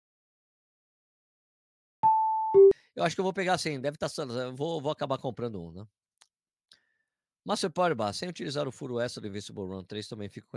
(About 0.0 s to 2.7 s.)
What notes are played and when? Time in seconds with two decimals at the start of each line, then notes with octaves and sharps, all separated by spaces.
2.03 A5
2.54 G4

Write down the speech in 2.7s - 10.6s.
Eu acho que eu vou pegar assim, deve estar. Tá, vou, vou acabar comprando um, né? Master Power Bar, sem utilizar o furo extra do Invincible Run 3, também fico com